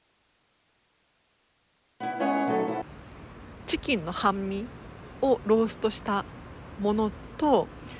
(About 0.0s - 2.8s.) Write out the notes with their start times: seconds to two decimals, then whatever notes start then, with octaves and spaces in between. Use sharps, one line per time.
2.00 B3 E4
2.20 G#3 B3 C#4 C#5 F#5 G#5
2.47 D2 F#3 D#4 A4
2.68 D2 E4